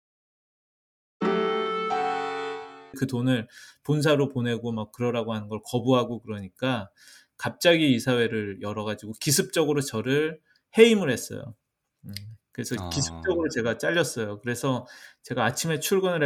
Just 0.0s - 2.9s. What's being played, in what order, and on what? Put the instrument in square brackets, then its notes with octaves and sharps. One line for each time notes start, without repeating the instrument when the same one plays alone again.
[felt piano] F#3 A3 G4 [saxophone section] A4
[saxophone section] C#3 F#4 A4 [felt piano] F#5 G5